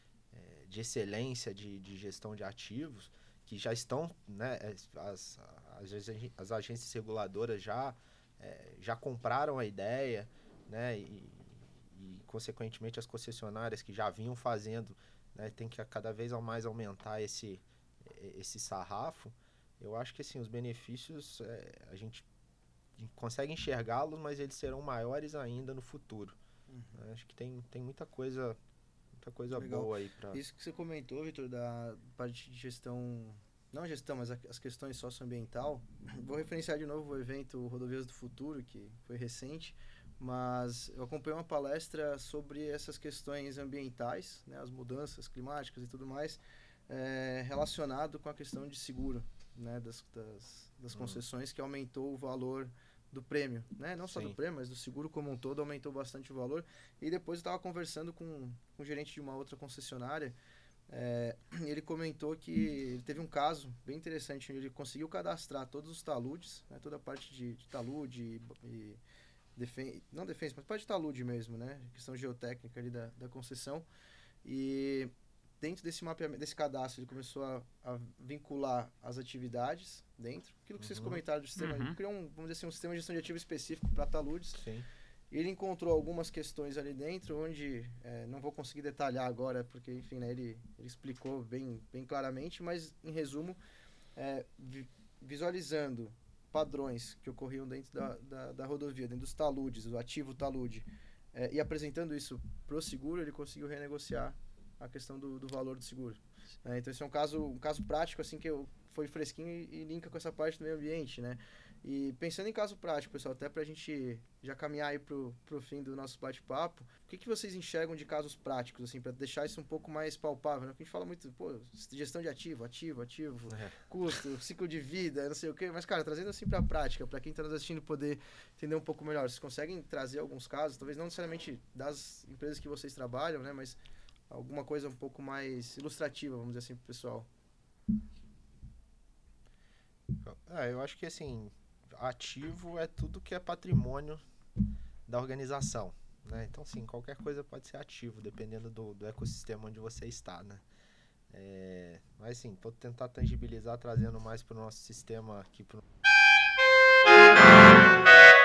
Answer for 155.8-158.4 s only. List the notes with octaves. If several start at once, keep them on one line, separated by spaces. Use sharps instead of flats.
G5 G#5
C5
G#3 F4 G#4 F5 G#5
F2 B2 G3 A3 C5 A6
F#4
B4 C#5 D#5 E5 F#5